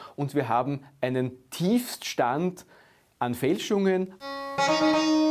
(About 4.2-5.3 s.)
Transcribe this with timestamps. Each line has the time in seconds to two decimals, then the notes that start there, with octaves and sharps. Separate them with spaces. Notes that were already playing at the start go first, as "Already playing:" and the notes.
Already playing: C#4
4.58 C#4
4.68 D#4
4.81 C#4
4.93 D#4